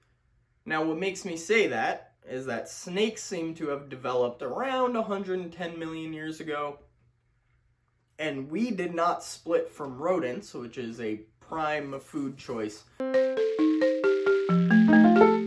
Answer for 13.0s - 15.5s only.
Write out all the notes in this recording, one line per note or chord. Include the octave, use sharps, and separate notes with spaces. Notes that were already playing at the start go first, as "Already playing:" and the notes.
Already playing: C4
C5
A4
D#4
C5
G4
G4
F3
A3
A3 D#4
F4
G4 A4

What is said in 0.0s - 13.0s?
Now, what makes me say that is that snakes seem to have developed around 110 million years ago, and we did not split from rodents, which is a prime food choice